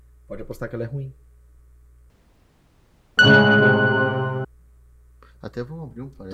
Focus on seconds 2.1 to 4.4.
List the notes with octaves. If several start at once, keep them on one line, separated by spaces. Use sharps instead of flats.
A2 C#3 G#3 F#6
C3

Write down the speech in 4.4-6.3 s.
Até vamos abrir um parênteses.